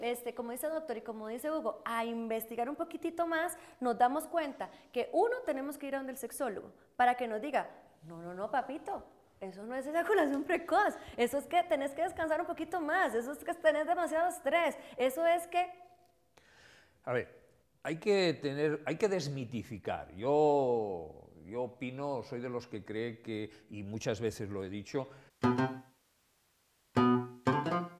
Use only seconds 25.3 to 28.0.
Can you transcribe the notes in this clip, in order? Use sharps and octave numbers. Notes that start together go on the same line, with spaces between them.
B2
C3
B2
C3
D3
E3
F3